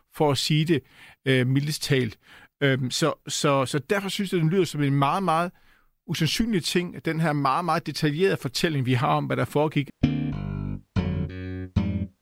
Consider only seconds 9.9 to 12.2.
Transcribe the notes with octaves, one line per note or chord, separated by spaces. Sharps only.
D2 D3 A#3 C4
G1
G1 F2 D3 F#3
F#2
F2 G#2 G3